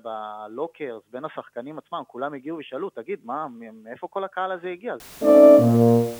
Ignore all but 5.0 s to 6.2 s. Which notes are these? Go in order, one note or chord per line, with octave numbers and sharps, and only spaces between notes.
A3 C4 C#4 D#4 D5
A#2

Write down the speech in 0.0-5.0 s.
ב lockers, בין השחקנים עצמם, כולם הגיעו ושאלו, תגיד, מה, מאיפה כל הקהל הזה הגיע?